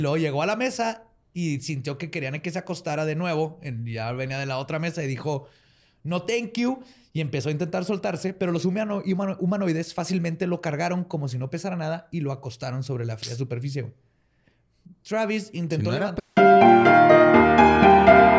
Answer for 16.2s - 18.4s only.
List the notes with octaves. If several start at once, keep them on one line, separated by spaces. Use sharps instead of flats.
G3 F5
A#2 G5
D#3 F5
D#3 D#5
D#2 F5
D#2 G#5
G3 G5
C2 F5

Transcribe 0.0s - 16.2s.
luego llegó a la mesa y sintió que querían que se acostara de nuevo. Ya venía de la otra mesa y dijo, no, thank you. Y empezó a intentar soltarse, pero los humano- humano- humanoides fácilmente lo cargaron como si no pesara nada y lo acostaron sobre la fría superficie. Travis Si intentó no era levantarse.